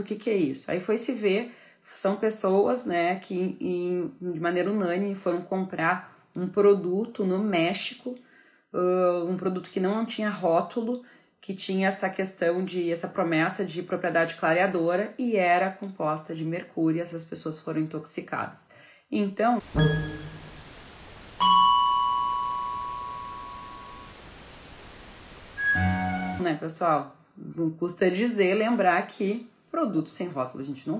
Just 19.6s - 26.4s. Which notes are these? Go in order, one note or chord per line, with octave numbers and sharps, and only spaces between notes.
G1 D3 D#3 G#6
B5 C#6 F#7
G#6
F#2 D#4 F#5